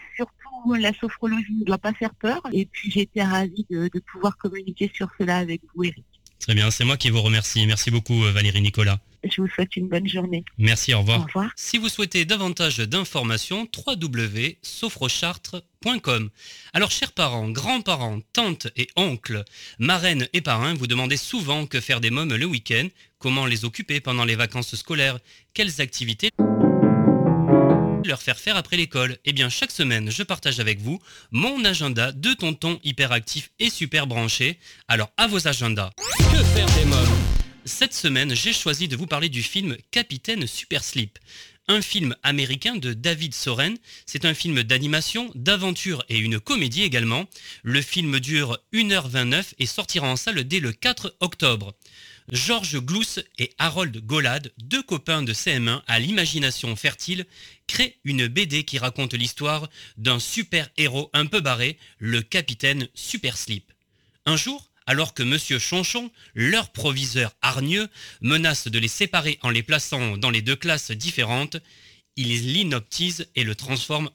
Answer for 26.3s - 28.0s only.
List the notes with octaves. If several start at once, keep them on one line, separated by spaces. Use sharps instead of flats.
A2 G#3 C4
C#3 E3 F#3 C4
A2 C3 D#3
F#3 C4
E2
C#3 F#3 C#4 E4
E2 E3 G#3